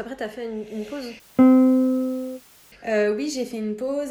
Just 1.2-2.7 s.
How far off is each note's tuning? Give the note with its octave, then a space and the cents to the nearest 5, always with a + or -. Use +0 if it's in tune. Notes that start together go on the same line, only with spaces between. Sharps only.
C4 -25